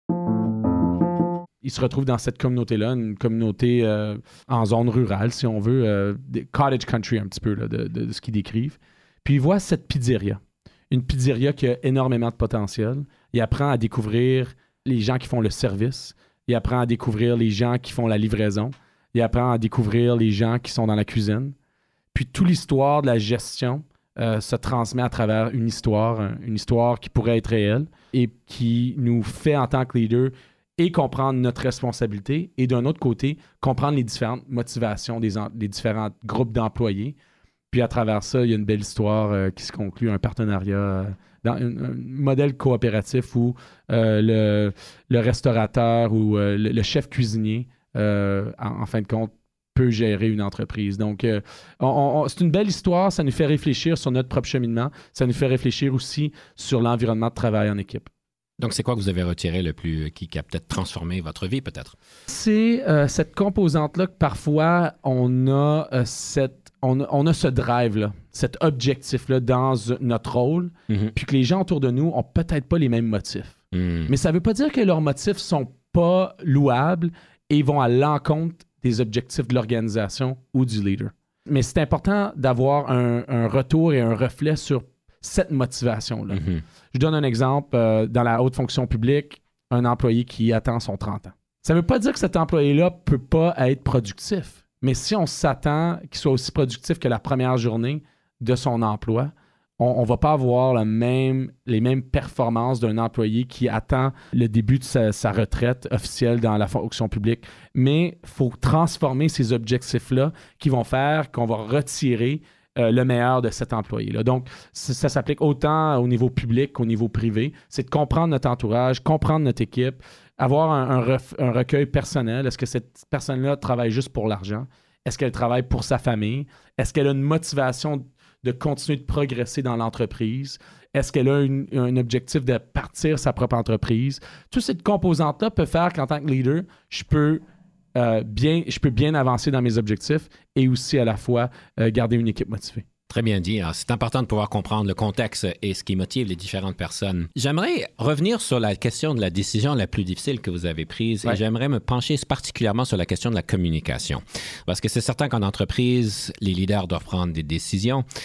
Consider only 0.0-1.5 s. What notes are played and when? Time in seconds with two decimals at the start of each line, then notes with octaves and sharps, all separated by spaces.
0.09 F3
0.27 A2
0.46 A2
0.64 F2
0.82 F3
1.01 F3
1.19 F3